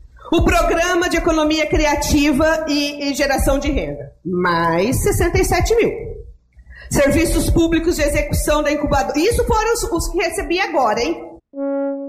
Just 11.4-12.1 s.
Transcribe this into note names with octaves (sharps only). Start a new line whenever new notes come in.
C#4